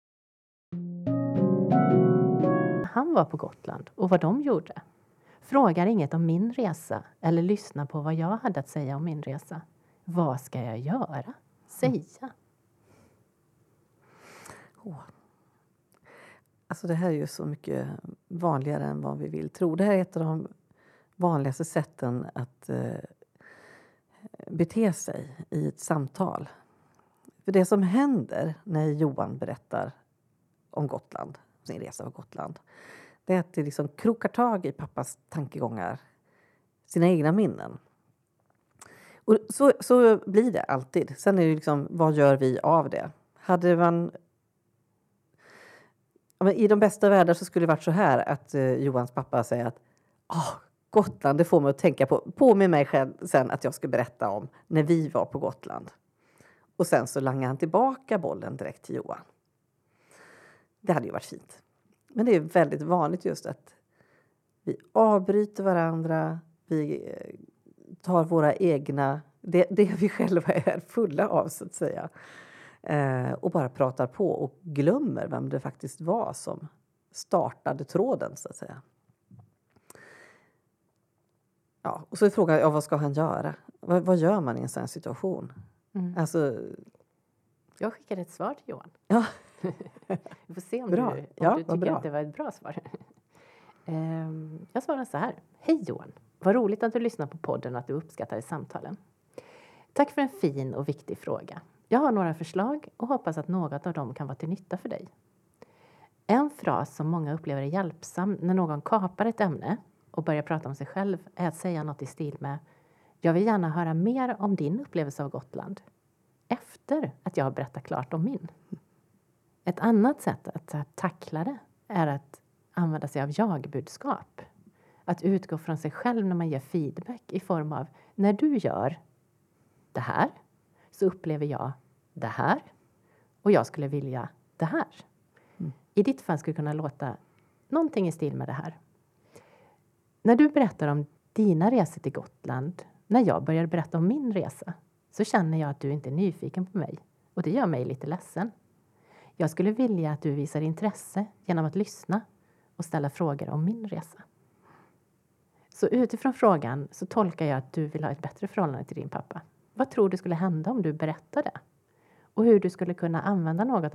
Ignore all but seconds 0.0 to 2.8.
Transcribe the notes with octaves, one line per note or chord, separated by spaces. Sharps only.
F3
B2 C#4 D#5
D3 F#3 G3 C5
D3 F3 A#3 C4 E5 F#5
C3 E3 F#3 A3 E4 F#4
D#4 F4 C#5